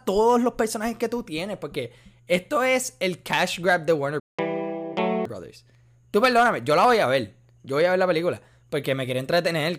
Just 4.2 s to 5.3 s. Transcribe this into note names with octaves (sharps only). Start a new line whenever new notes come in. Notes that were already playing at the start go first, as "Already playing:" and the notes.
E3 G3
F#3 A3